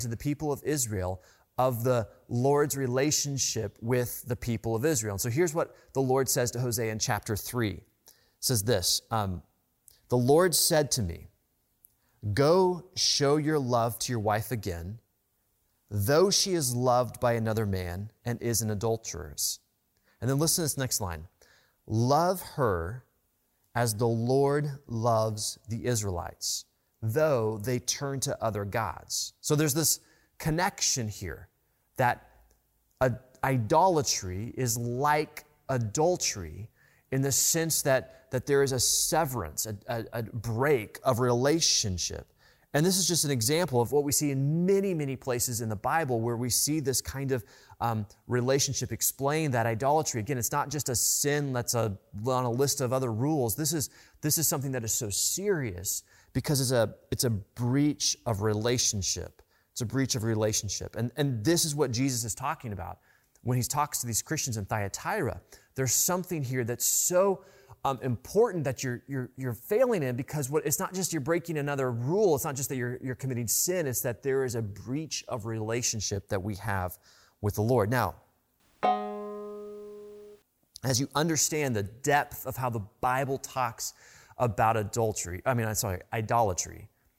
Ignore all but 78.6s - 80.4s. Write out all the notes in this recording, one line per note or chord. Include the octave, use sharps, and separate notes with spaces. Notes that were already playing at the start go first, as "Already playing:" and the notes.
G#3 F#5